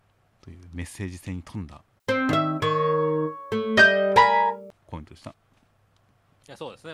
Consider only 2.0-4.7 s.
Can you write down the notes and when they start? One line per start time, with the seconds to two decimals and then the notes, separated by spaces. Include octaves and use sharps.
2.09 C4
2.29 D#3 E5
2.62 D#3 C#5
3.52 A3
3.77 G3 D#5 G6
4.16 A#4 G#5 A#5 B5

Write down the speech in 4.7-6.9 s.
コメントでしたいやそうですね。